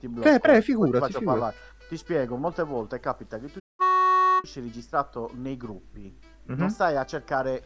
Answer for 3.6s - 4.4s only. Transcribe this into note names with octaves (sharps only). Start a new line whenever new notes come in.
F#4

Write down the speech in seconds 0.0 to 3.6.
ti blocco. Eh, pre, poi ti figurati, figurati. ti spiego, molte volte capita che tu